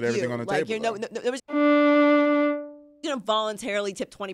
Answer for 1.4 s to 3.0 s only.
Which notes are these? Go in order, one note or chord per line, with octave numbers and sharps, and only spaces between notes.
D4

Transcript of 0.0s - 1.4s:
put everything you. on the like table, You're no, though. no, nobody's